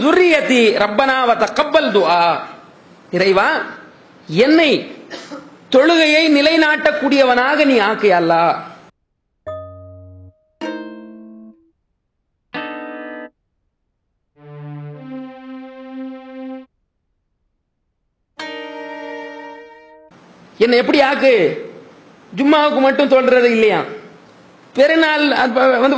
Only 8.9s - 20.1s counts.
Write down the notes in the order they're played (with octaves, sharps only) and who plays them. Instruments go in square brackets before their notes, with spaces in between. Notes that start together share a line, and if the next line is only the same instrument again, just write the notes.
[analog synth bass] F#2 [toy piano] D#5 D#6
[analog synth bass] A3 [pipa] D#4 A#4 C5 [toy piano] E4
[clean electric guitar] B3 D4 D#4 A4
[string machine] D3
C4
[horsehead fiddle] D4 [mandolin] D#4 [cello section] A#4